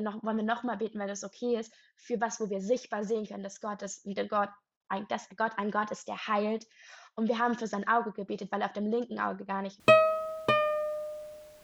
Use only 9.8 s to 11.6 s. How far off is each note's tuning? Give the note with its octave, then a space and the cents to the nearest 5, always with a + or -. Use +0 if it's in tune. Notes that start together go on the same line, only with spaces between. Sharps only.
D#5 +35
D#5 -45